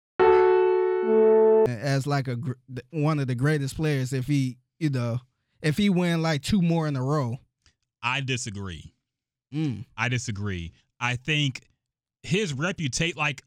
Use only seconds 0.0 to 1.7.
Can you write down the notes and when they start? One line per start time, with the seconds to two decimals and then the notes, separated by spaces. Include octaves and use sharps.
0.19 F#4 A4
1.05 A3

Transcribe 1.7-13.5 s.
as like a one of the greatest players if he you know if he win like two more in a row. I disagree. Mm. I disagree. I think his reputation, like,